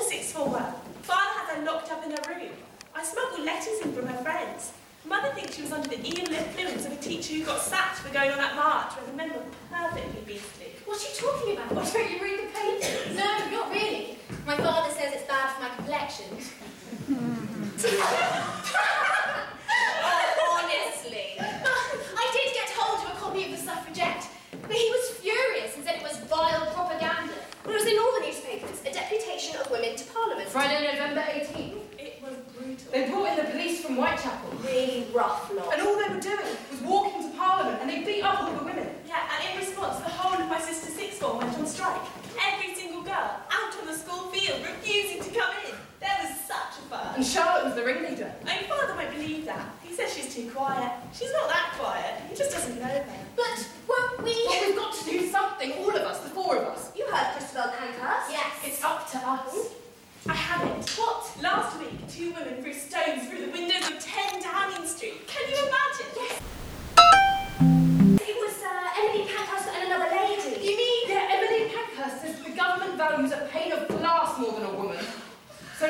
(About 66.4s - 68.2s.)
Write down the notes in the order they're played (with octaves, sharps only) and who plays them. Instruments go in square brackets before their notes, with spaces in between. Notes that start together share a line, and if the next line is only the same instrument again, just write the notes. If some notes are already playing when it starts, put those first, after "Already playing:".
[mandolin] F5 E6
G5
[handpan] E3 C4
G3